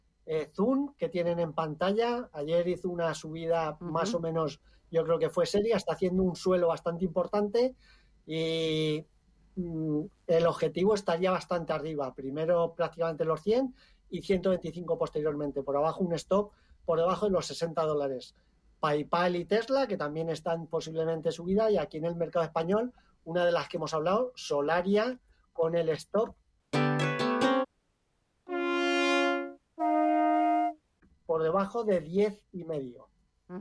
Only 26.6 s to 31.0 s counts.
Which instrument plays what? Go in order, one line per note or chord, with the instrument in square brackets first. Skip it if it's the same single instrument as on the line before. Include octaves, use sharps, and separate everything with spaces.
[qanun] D3 B3 G4 A4
B4 C#5 E5
A3 B3 G4
C4 C#4 C5 A#5
[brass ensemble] C#4 F4
[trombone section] D#4 [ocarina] F5